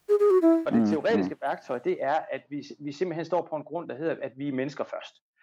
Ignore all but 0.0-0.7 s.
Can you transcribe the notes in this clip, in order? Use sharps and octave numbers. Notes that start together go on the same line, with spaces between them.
G#4
G#4
F#4
E4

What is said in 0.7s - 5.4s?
Og det mm, teoretiske mm. værktøj, det er, at vi, vi simpelthen står på en grund, der hedder, at vi er mennesker først.